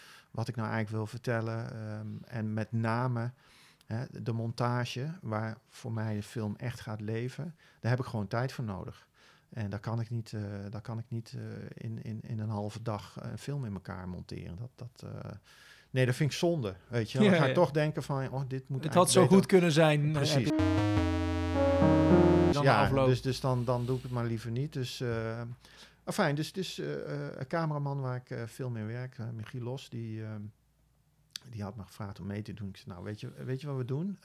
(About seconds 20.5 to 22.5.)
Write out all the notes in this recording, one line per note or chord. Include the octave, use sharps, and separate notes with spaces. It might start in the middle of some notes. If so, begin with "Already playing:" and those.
Already playing: D#4
F#2
G#2
F2
C#4
D#3
F3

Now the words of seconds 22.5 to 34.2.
dan ja, afloop. Dus, dus dan, dan doe ik het maar liever niet. Dus, uh, fijn, dus, een cameraman waar ik veel mee werk, Michiel Los, die, die had me gevraagd om mee te doen. Ik zei, nou, weet je, weet je wat we doen?